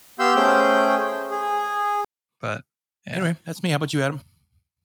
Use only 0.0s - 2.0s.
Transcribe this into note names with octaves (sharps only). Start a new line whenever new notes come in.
B3 G4 F5 C6 E6 G6
A3 C#4 G#4 C5 G5 G6
G#4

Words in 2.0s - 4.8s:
But yeah. Anyway, that's me. How about you, Adam?